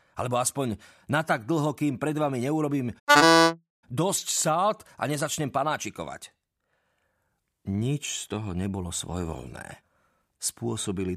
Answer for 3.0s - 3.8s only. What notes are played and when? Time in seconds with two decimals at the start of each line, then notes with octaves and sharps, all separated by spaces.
3.10 D4
3.15 D3
3.21 E3